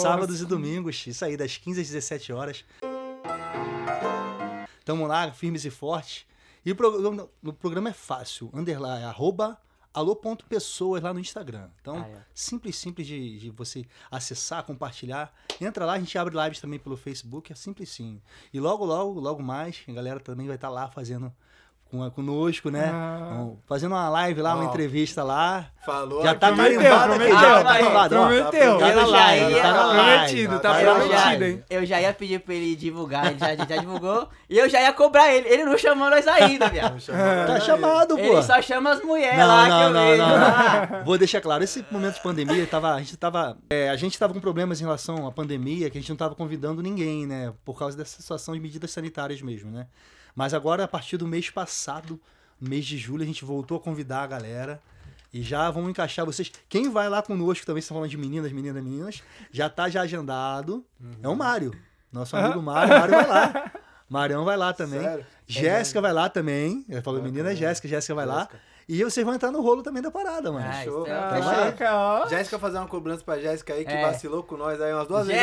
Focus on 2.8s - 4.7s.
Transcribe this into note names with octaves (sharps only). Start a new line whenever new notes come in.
C4
E2 E5
E2 A#2 C#3
D#5 F5 F#5 D#6
G3 B3 D#4 A4 C5
G#2 F5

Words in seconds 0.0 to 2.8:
sábados e domingos, isso aí, das 15 às 17 horas.